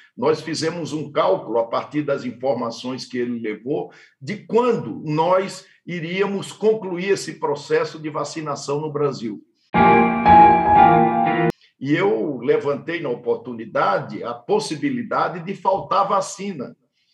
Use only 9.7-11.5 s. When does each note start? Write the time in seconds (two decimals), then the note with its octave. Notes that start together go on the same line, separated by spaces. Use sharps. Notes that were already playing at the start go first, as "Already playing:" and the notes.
9.74 F3 A#3 E4 G4 G#5
10.25 F3 A#3 E4 G4 G#5
10.65 G#5
10.75 E3 A#3 F4 G5
11.26 E3 A#3 F4